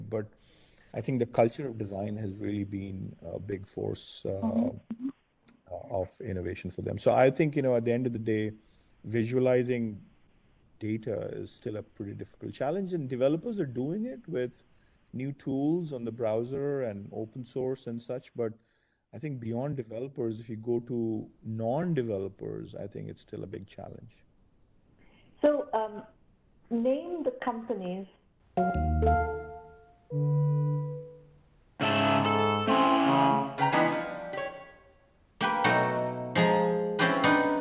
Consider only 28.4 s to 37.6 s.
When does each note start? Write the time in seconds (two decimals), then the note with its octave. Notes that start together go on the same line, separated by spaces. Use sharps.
28.57 F#3 F5
28.74 D#2
29.02 A4 F5
30.11 D3 B4
31.81 G#2 C#3 E5 A5
32.26 A4
32.67 A3 C4 C#4
33.07 C#3
33.58 C#3 B4 G5 A#5
33.72 E3 G3 G#3 B3 D4 D#4
33.88 F3 G3
34.33 G4 C#5
35.41 A#3 G4 B4
35.64 B2 F#3 A3 D#4 F#4
36.35 F3 G#3 G#4 A#5
36.99 C4 C#4 E4 F4 G4 B4
37.24 B3 D4 D#4 B4 F#5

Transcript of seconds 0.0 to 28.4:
But I think the culture of design has really been a big force uh, mm-hmm. of innovation for them. So I think, you know, at the end of the day, visualizing data is still a pretty difficult challenge, and developers are doing it with new tools on the browser and open source and such. But I think beyond developers, if you go to non-developers, I think it's still a big challenge. So, um, name the companies